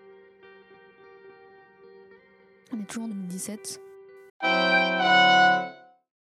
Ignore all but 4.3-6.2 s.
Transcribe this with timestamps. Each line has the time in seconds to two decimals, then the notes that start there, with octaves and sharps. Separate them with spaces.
4.42 F#3 C4 E4 G5
4.99 D3 F#3 C4 E4 F#5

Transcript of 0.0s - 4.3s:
On est toujours en 2017.